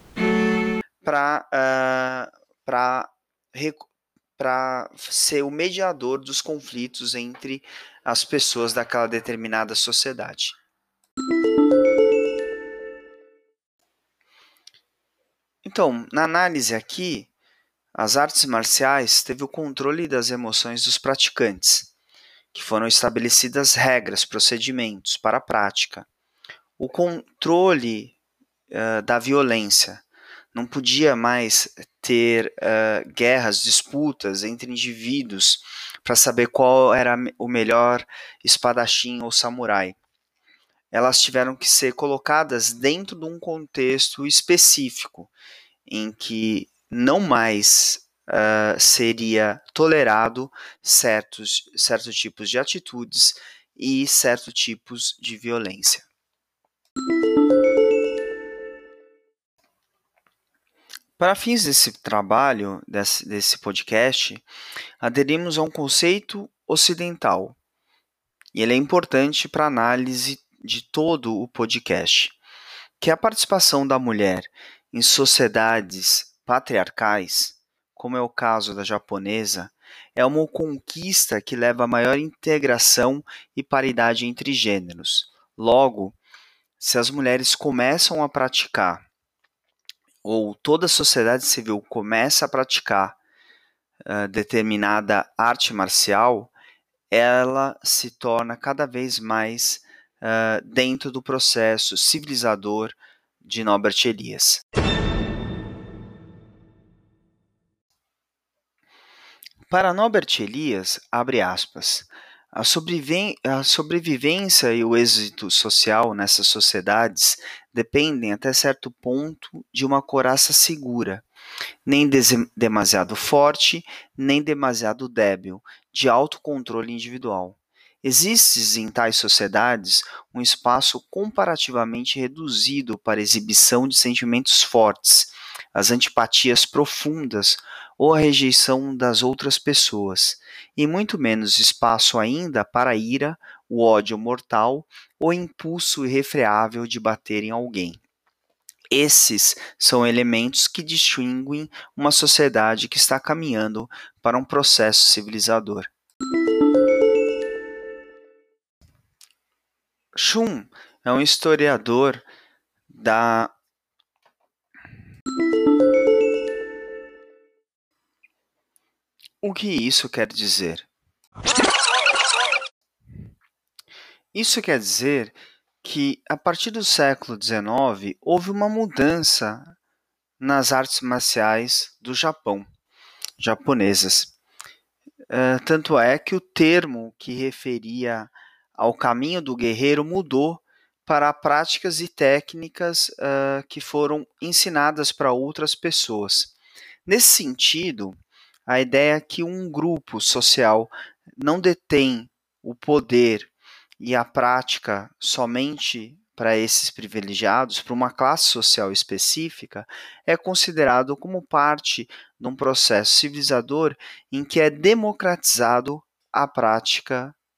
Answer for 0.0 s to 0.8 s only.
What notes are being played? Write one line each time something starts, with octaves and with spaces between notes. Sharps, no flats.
F#3 A3 A4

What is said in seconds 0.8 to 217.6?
para uh, para ser o mediador dos conflitos entre as pessoas daquela determinada sociedade. Então, na análise aqui, as artes marciais teve o controle das emoções dos praticantes, que foram estabelecidas regras, procedimentos para a prática. O controle uh, da violência não podia mais ter uh, guerras, disputas entre indivíduos para saber qual era o melhor espadachim ou samurai. Elas tiveram que ser colocadas dentro de um contexto específico, em que não mais uh, seria tolerado certos, certos tipos de atitudes e certos tipos de violência. Para fins desse trabalho, desse, desse podcast, aderimos a um conceito ocidental. E ele é importante para a análise de todo o podcast, que é a participação da mulher em sociedades patriarcais, como é o caso da japonesa, é uma conquista que leva a maior integração e paridade entre gêneros. Logo, se as mulheres começam a praticar, ou toda a sociedade civil começa a praticar uh, determinada arte marcial, ela se torna cada vez mais uh, dentro do processo civilizador de Norbert Elias. Para Norbert Elias, abre aspas, a, a sobrevivência e o êxito social nessas sociedades dependem até certo ponto de uma coraça segura, nem demasiado forte, nem demasiado débil, de autocontrole individual. Existe em tais sociedades um espaço comparativamente reduzido para exibição de sentimentos fortes, as antipatias profundas ou a rejeição das outras pessoas, e muito menos espaço ainda para a ira, o ódio mortal ou impulso irrefreável de bater em alguém. Esses são elementos que distinguem uma sociedade que está caminhando para um processo civilizador. Shun é um historiador da O que isso quer dizer? Isso quer dizer que, a partir do século XIX, houve uma mudança nas artes marciais do Japão, japonesas. Uh, tanto é que o termo que referia ao caminho do guerreiro mudou para práticas e técnicas uh, que foram ensinadas para outras pessoas. Nesse sentido, a ideia é que um grupo social não detém o poder e a prática somente para esses privilegiados, para uma classe social específica, é considerado como parte de um processo civilizador em que é democratizado a prática